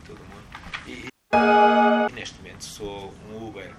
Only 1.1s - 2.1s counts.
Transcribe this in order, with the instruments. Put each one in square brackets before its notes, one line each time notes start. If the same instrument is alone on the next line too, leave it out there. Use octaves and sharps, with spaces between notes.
[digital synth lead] A#3 [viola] G#4 F#5 [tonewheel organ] D#5 [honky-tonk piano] G#5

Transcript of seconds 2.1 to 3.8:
e neste momento sou um Uber